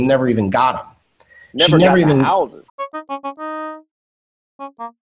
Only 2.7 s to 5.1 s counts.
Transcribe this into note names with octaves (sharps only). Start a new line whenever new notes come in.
C#5
D#4
C#4
C#4
D#4
C#4
A#3